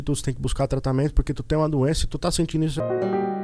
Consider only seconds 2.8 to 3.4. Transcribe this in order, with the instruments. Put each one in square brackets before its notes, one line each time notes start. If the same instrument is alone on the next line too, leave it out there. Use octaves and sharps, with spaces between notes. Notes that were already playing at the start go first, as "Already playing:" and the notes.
Already playing: [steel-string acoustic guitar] A#2 [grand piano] C5 D#5
[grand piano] F#4
[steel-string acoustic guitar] G3
[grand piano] G4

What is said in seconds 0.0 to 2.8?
tudo você tem que buscar tratamento, porque tu tem uma doença e tu tá sentindo isso